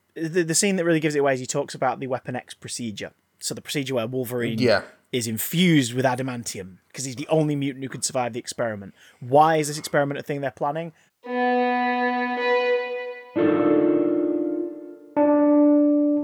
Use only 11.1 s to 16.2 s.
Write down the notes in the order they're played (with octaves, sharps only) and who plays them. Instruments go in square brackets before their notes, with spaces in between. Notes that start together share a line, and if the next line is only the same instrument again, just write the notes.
[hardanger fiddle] B3
B4
[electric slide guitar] D4 D#4 F4 A4 A#4
[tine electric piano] D4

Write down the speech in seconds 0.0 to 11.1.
the the scene that really gives it away is he talks about the Weapon X procedure. So the procedure where Wolverine Yeah. is infused with adamantium because he's the only mutant who could survive the experiment. Why is this experiment a thing they're planning?